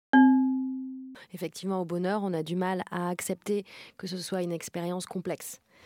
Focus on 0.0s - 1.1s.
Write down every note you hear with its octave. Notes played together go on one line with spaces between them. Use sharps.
C4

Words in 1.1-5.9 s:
effectivement au bonheur, on a du mal à accepter que ce soit une expérience complexe.